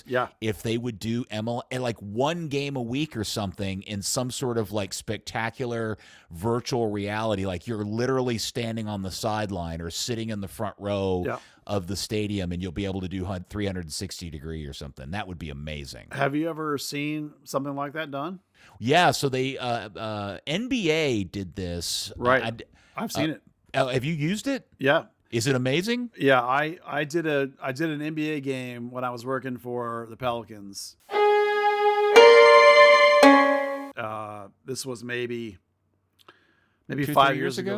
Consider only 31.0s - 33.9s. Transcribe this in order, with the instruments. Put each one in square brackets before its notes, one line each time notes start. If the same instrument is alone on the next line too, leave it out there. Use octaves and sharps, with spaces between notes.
[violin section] G#4
[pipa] A#4 [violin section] D5 C6 C7
[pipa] C#4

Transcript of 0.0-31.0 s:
Yeah. If they would do ML eh, like one game a week or something in some sort of like spectacular virtual reality, like you're literally standing on the sideline or sitting in the front row yeah. of the stadium and you'll be able to do 360 degree or something. That would be amazing. Have you ever seen something like that done? Yeah. So they, uh, uh, NBA did this. Right. I, have seen uh, it. Uh, have you used it? Yeah. Is it amazing? Yeah, I I did a I did an NBA game when I was working for the Pelicans.